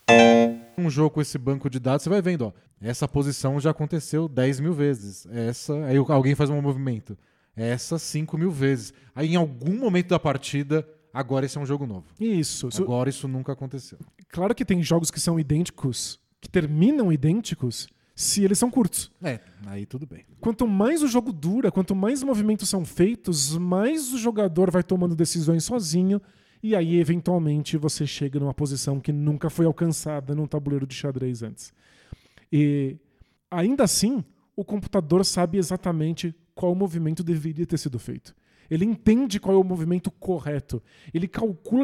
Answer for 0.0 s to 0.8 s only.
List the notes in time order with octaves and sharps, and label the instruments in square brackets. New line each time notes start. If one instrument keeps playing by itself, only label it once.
[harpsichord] A#2 A5
G5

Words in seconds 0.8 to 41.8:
um jogo com esse banco de dados, você vai vendo, ó, essa posição já aconteceu 10 mil vezes. Essa, aí alguém faz um movimento. Essa 5 mil vezes. Aí em algum momento da partida, agora esse é um jogo novo. Isso. Agora isso nunca aconteceu. Claro que tem jogos que são idênticos, que terminam idênticos, se eles são curtos. É, aí tudo bem. Quanto mais o jogo dura, quanto mais movimentos são feitos, mais o jogador vai tomando decisões sozinho. E aí, eventualmente, você chega numa posição que nunca foi alcançada num tabuleiro de xadrez antes. E ainda assim, o computador sabe exatamente qual movimento deveria ter sido feito. Ele entende qual é o movimento correto. Ele calcula